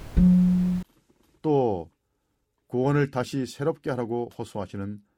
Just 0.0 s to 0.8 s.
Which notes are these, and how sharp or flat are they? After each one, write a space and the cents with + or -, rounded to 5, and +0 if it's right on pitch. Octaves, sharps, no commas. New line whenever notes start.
F#3 -40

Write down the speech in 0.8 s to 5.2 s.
또 구원을 다시 새롭게 하라고 호소하시는